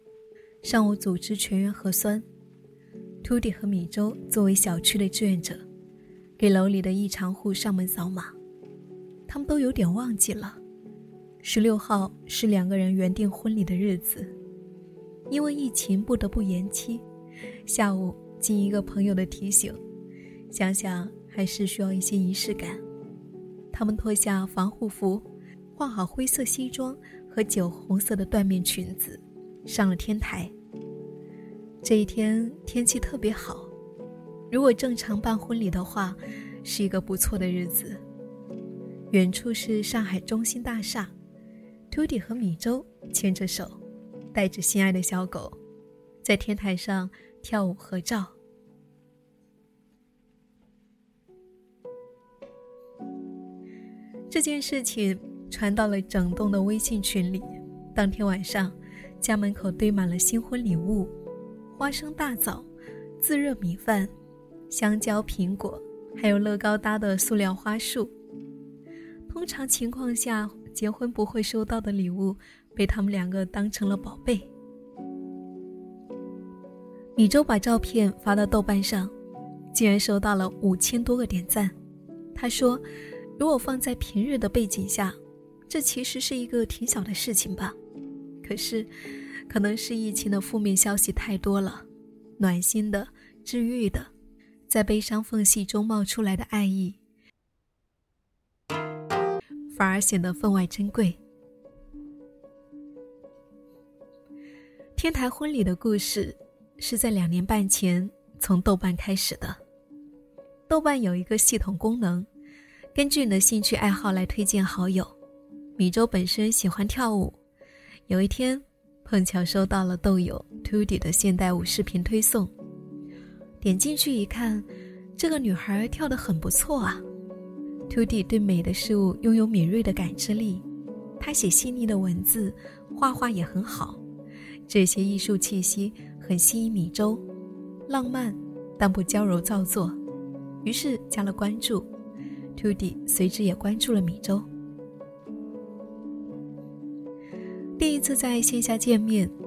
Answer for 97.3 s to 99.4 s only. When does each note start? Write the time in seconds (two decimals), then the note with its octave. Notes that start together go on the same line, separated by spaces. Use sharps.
98.70 D#3 E4 F4
99.10 F3 G#3 A#3 G4